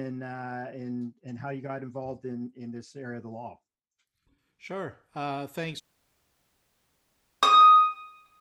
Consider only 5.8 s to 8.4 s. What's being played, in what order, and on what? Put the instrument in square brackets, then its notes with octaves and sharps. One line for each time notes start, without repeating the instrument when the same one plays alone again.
[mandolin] D#6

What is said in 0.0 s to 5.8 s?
and uh, and and how you got involved in in this area of the law. Sure. Uh, thanks